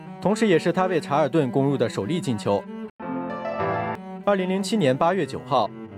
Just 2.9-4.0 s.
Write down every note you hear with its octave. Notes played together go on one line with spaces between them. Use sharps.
C3 F3 A3
D5
E5
A2 E3 G3 F5
A5